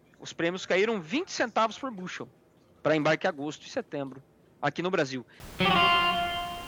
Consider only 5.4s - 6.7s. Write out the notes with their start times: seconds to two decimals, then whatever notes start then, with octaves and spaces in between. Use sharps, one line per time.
5.60 F#3
5.65 G4
5.70 F#4
5.76 F4